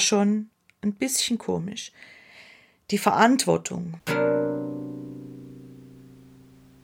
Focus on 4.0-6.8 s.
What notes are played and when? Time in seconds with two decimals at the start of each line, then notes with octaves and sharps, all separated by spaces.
4.07 C3 F#3 A#3 B3 D4 A#4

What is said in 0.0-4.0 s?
schon ein bisschen komisch. Die Verantwortung,